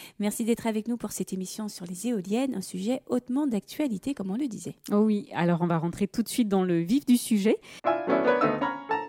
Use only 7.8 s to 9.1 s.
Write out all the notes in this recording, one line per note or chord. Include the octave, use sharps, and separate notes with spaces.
D4 E4 F4 E5 G#5
F#3 A3 B3 C#4 D4 E4
B3 D4 A#4 B4 C#5
D2 A3 B3 D#4 D#5 E6
C#4 C#5 A#5 B5 F6
A4 A5 A#5